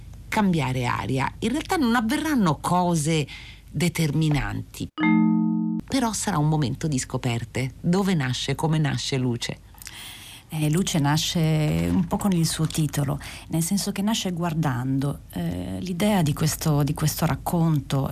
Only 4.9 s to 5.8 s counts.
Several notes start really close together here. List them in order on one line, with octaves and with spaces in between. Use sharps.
D#4 F3 A3